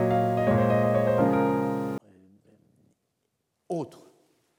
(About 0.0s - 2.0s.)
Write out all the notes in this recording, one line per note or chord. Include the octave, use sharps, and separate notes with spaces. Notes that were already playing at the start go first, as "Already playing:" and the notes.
Already playing: A#2 F#3 C#5 D#5
F5
D#5
A#2 G#3 C#5
C5
D#5
D#5
C#5
C5
C#3 F3 G#3 A#4
G#4
A#4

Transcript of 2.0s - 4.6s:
Euh, autre